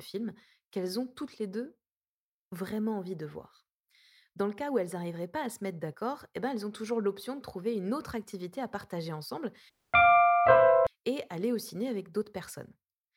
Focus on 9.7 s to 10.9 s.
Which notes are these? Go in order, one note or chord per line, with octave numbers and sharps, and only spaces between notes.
F5 D6
B4 C5 E5